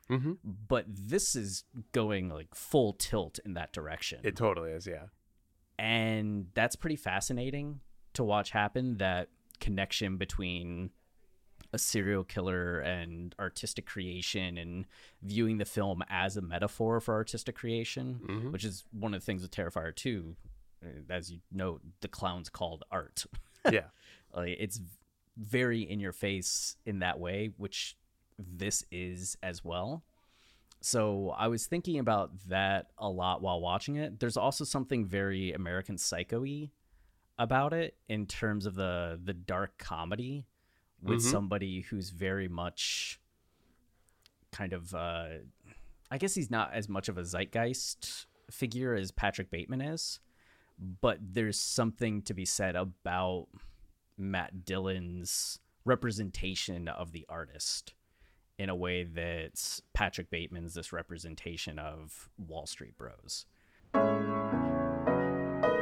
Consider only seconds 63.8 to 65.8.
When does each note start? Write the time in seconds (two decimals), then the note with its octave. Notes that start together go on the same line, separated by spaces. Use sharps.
63.94 A2 G#3 C#4 C#5 E5
64.50 E2 C#3 E3
65.06 C#3 F#3 C#4 B4 D#5
65.63 D#3 A3 B4 D#5